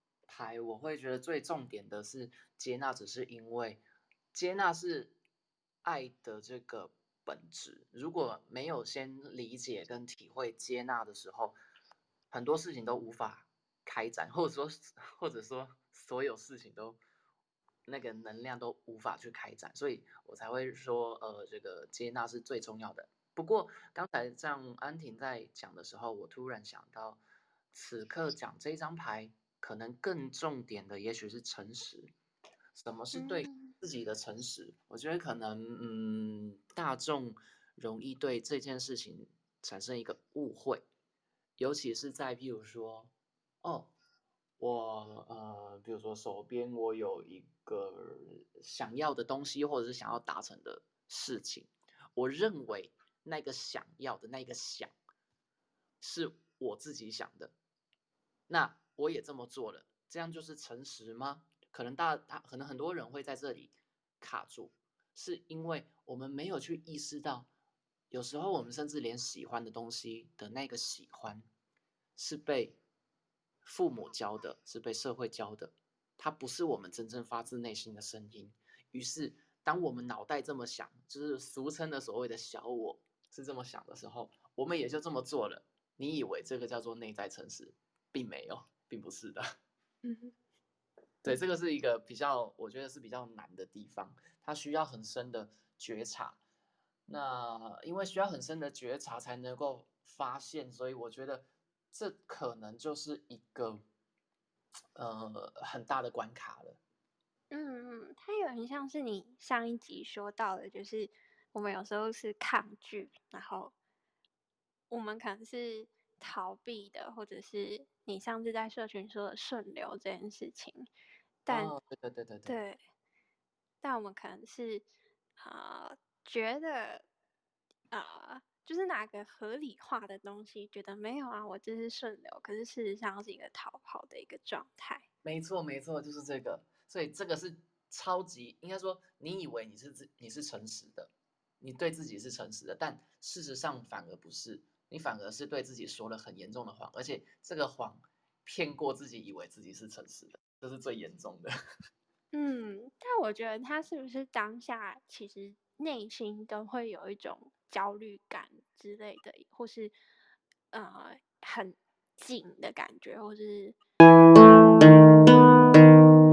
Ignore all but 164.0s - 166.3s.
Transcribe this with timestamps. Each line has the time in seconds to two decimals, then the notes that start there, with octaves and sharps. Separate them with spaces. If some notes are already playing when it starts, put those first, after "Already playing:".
Already playing: E3 G#5
164.36 A3
164.81 D#3
165.27 B3
165.74 D#3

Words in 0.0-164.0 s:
牌我会觉得最重点的是接纳，只是因为接纳是爱的这个本质。如果没有先理解跟体会接纳的时候，很多事情都无法开展，或者说或者说所有事情都那个能量都无法去开展，所以我才会说，呃，这个接纳是最重要的不过刚才像安婷在讲的时候，我突然想到，此刻讲这张牌，可能更重点的也许是诚实。什么是对自己的诚实？我觉得可能，嗯，大众容易对这件事情产生一个误会，尤其是在譬如说，哦，我呃，比如说手边我有一个想要的东西，或者是想要达成的事情，我认为。那个想要的那个想，是我自己想的，那我也这么做了，这样就是诚实吗？可能大他可能很多人会在这里卡住，是因为我们没有去意识到，有时候我们甚至连喜欢的东西的那个喜欢，是被父母教的，是被社会教的，它不是我们真正发自内心的声音。于是，当我们脑袋这么想，就是俗称的所谓的小我。是这么想的时候，我们也就这么做了。你以为这个叫做内在诚实，并没有，并不是的。嗯，对，这个是一个比较，我觉得是比较难的地方，它需要很深的觉察。那因为需要很深的觉察才能够发现，所以我觉得这可能就是一个呃很大的关卡了。嗯嗯，它有点像是你上一集说到的，就是。我们有时候是抗拒，然后我们可能是逃避的，或者是你上次在社群说的顺流这件事情。但对对对对对，但我们可能是啊觉得啊就是哪个合理化的东西，觉得没有啊，我这是顺流，可是事实上是一个逃跑的一个状态。没错没错，就是这个，所以这个是超级应该说，你以为你是自你是诚实的。你对自己是诚实的，但事实上反而不是，你反而是对自己说了很严重的谎，而且这个谎骗过自己，以为自己是诚实的，这是最严重的。嗯，但我觉得他是不是当下其实内心都会有一种焦虑感之类的，或是呃很紧的感觉，或是。